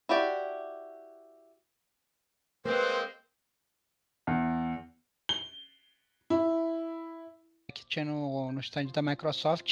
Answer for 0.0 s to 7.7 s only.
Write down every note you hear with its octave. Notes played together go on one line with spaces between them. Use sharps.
E4 F#4 G4 D5
G#3 A#3 C4 B4 C5
E2
G7
E4